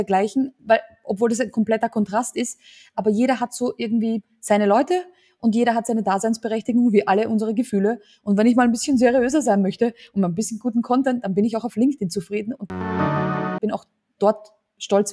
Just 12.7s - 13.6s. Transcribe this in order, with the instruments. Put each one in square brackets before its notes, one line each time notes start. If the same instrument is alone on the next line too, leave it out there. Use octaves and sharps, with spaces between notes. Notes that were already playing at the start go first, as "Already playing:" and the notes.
Already playing: [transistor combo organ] F#2
A3
D3 D#4
F#3
A3